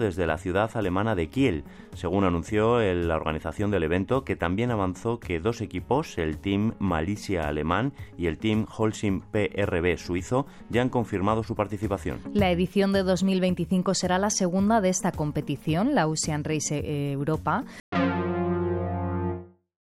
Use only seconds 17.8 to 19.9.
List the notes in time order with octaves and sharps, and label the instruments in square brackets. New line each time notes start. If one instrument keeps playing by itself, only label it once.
[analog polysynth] F#2 F3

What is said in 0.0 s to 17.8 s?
desde la ciudad alemana de Kiel, según anunció la organización del evento, que también avanzó que dos equipos, el Team Malicia alemán y el Team Holcim PRB suizo, ya han confirmado su participación. La edición de 2025 será la segunda de esta competición, la Ocean Race Europa,